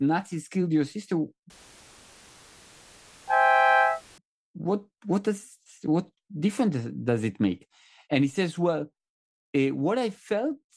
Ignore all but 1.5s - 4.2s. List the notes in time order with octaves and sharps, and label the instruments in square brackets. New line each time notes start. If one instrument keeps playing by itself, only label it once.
[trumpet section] C5 E5 G5 G#5